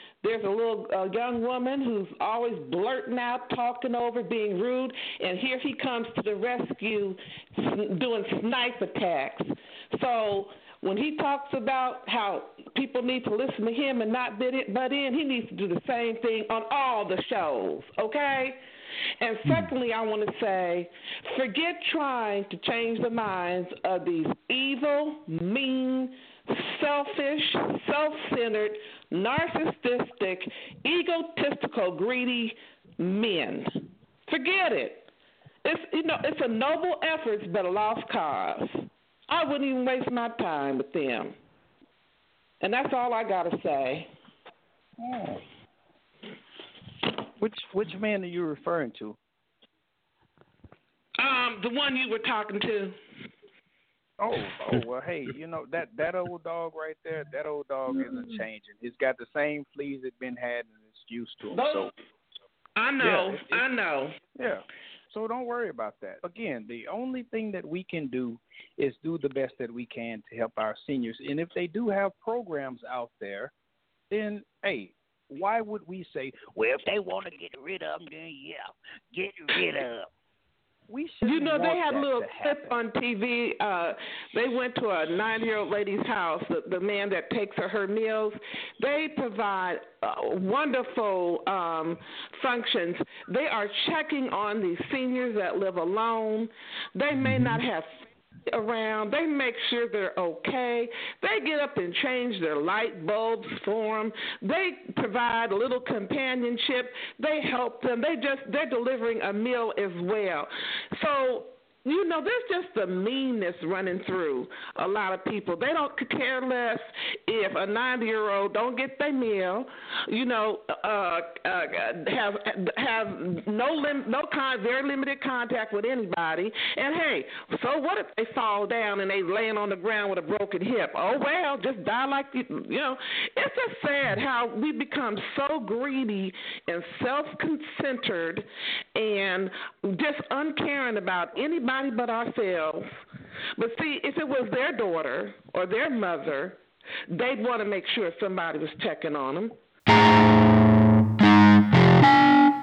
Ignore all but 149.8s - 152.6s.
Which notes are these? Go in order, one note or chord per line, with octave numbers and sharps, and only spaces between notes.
A2 G#4 A#5
G#3 D#4
C3 F3 G4
D4 G#5